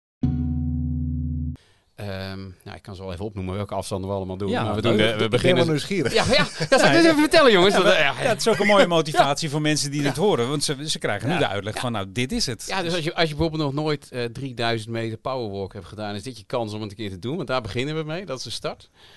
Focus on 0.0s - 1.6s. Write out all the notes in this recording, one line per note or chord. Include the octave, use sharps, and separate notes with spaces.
D#2 C#3 B3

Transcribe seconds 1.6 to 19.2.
ehm, nou, ik kan ze wel even opnoemen welke afstanden we allemaal doen. Ja, maar we, doen de, we beginnen... nieuwsgierig. Ja, ja, dat zou ik dus even vertellen jongens. Ja, Dat- ja, ja, het is ook een mooie motivatie voor mensen die dit horen. Want ze, ze krijgen nu de uitleg van, nou, dit is het. Ja, dus als je, als je bijvoorbeeld nog nooit eh 3000 meter powerwalk hebt gedaan, is dit je kans om het een keer te doen. Want daar beginnen we mee, dat is de start.